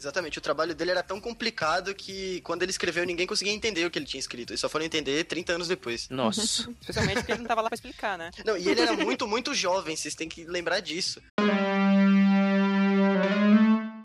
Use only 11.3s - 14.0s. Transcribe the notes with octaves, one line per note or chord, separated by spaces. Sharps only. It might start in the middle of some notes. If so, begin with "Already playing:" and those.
G#3
G3
F#3
G3
G#3
A3